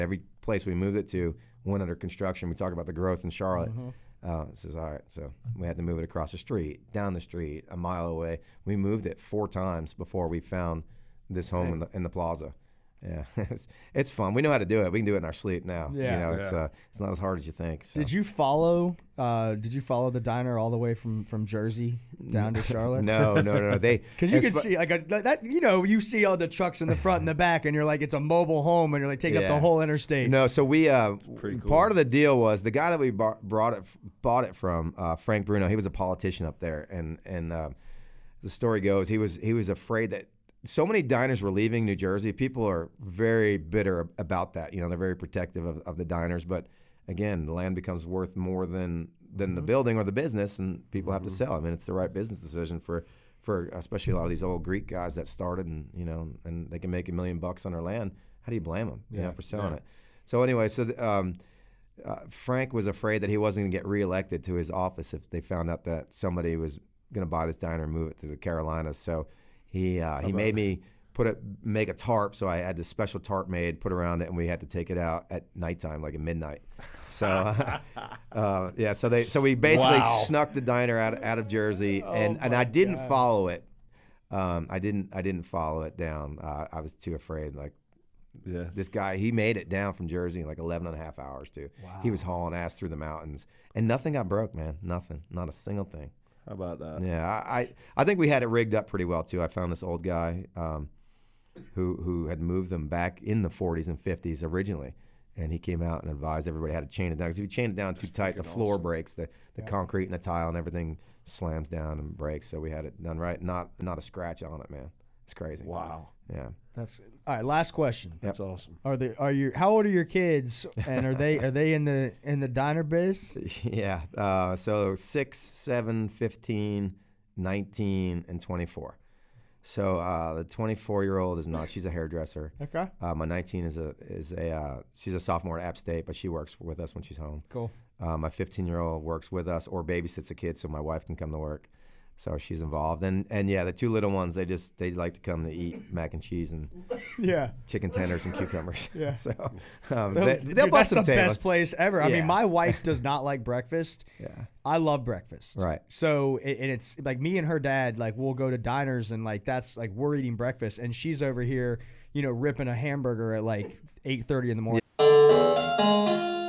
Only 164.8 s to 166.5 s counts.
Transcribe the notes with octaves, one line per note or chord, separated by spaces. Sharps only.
D3
E2
F5
G#3
F4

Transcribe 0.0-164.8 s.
Every place we moved it to went under construction. We talk about the growth in Charlotte. Uh, this is all right. So we had to move it across the street, down the street, a mile away. We moved it four times before we found this home in the, in the plaza. Yeah, it's, it's fun. We know how to do it. We can do it in our sleep now. Yeah. you know, it's Yeah. uh, it's not as hard as you think. So. Did you follow? Uh, did you follow the diner all the way from from Jersey down to Charlotte? No, no, no, no. They Because you as can fu- see like a, that, you know, you see all the trucks in the front and the back, and you're like, it's a mobile home, and you're like taking up the whole interstate. No, so we uh, cool. part of the deal was the guy that we bought, brought it bought it from uh, Frank Bruno. He was a politician up there, and and uh, the story goes he was he was afraid that so many diners were leaving New Jersey. People are very bitter about that. You know, they're very protective of, of the diners, but again, the land becomes worth more than than the building or the business, and people have to sell. I mean, it's the right business decision for. For especially a lot of these old Greek guys that started and you know and they can make a million bucks on their land, how do you blame them? You know, for selling it. So anyway, so the, um, uh, Frank was afraid that he wasn't going to get reelected to his office if they found out that somebody was going to buy this diner and move it to the Carolinas. So he uh, he made me put it make a tarp. So I had this special tarp made, put around it, and we had to take it out at nighttime, like at midnight. So uh, yeah, so they so we basically Wow. snuck the diner out out of Jersey, and and I didn't follow it. Um, I didn't I didn't follow it down. Uh, I was too afraid. Like Yeah. this guy, he made it down from Jersey in like 11 and a half hours, too. He was hauling ass through the mountains, and nothing got broke, man. Nothing. Not a single thing. How about that? Yeah, I, I, think we had it rigged up pretty well, too. I found this old guy um, who, who had moved them back in the 40s and 50s originally. And he came out and advised everybody how to chain it down. Because if you chain it down too tight, the floor breaks, the, the concrete and the tile and everything slams down and breaks. So we had it done right. Not not a scratch on it, man. It's crazy. Wow. Yeah. That's all right. Last question. That's awesome. Are they are you? How old are your kids? And are they are they in the in the diner biz? Yeah. Uh, so 6, 7, 15, 19, and 24. So uh, the 24 year old is not. She's a hairdresser. Okay. Uh, my 19 is a is a uh, she's a sophomore at App State, but she works with us when she's home. Cool. Uh, my 15 year old works with us or babysits a kid, so my wife can come to work. So she's involved, and and yeah, the two little ones they just they like to come to eat mac and cheese and Yeah. chicken tenders and cucumbers. Yeah. So um, they, they'll that's bust the some best place ever. I Yeah. mean, my wife does not like breakfast. Yeah. I love breakfast. Right. So it, and it's like me and her dad, like we'll go to diners and like that's like we're eating breakfast and she's over here, you know, ripping a hamburger at like eight thirty in the morning.